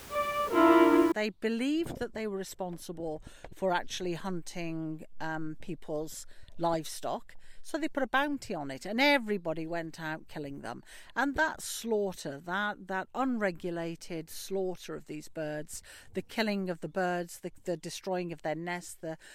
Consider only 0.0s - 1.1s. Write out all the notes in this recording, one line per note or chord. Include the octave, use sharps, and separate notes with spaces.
D5
D4 E4 F4 A#4